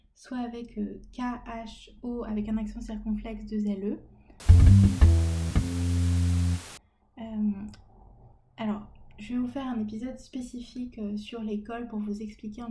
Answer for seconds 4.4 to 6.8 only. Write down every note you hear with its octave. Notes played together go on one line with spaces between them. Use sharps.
F2
A2
G2
F2
E2
F2